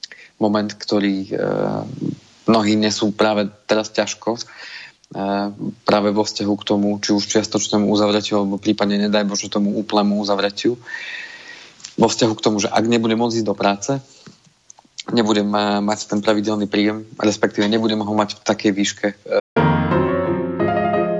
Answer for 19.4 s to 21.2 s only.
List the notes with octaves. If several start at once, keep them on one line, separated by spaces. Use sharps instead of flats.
F2 D#3 A#3 A#4
F#2 F3 C4 C5
C#5
F#2 F3 C4
G#2 F3 G#3 D#5
F5
D#5
F5
F3 G#3 D#5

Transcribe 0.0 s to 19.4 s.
moment, ktorý uh, mnohí nesú práve teraz ťažko uh, práve vo vzťahu k tomu, či už čiastočnému uzavretiu alebo prípadne nedaj Bože tomu úplnému uzavretiu vo vzťahu k tomu, že ak nebude môcť ísť do práce, nebudem mať ten pravidelný príjem, respektíve nebudem ho mať v takej výške, e,